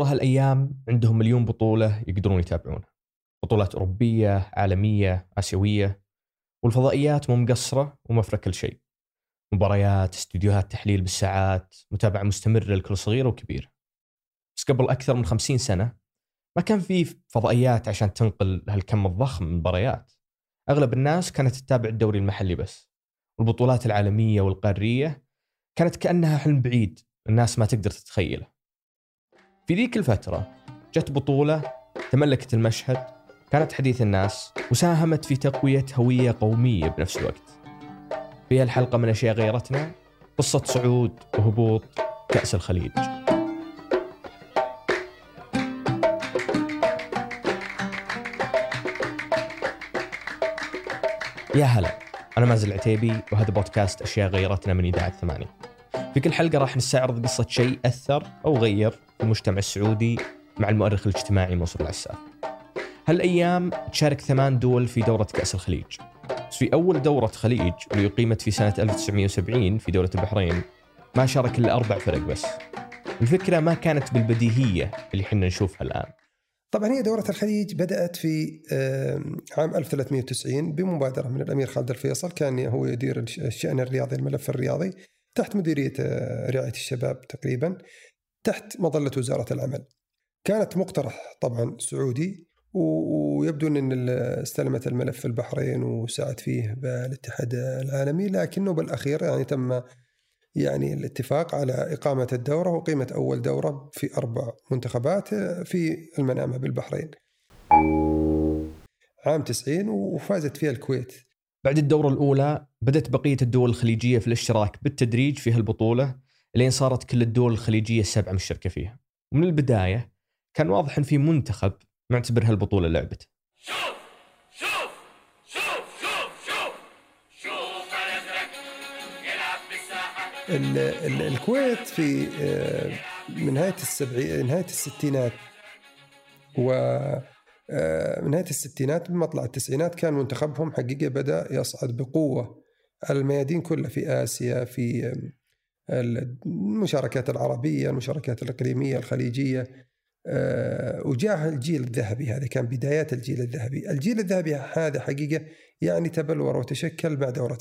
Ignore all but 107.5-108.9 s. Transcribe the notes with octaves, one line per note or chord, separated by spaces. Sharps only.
D#2 G#5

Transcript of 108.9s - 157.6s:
عام 90 وفازت فيها الكويت. بعد الدورة الأولى بدأت بقية الدول الخليجية في الاشتراك بالتدريج في هالبطولة لين صارت كل الدول الخليجية السبعة مشتركة فيها. ومن البداية كان واضح إن في منتخب معتبر هالبطولة لعبته. شوف شوف شوف شوف شوف شوف يلعب بالساحه الكويت في آه، من نهاية السبعين نهاية الستينات و آه، من نهاية الستينات بمطلع التسعينات كان منتخبهم حقيقة بدأ يصعد بقوة على الميادين كلها في آسيا في المشاركات العربية المشاركات الإقليمية الخليجية. آه، وجاء الجيل الذهبي هذا كان بدايات الجيل الذهبي. الجيل الذهبي هذا حقيقة يعني تبلور وتشكل مع دورة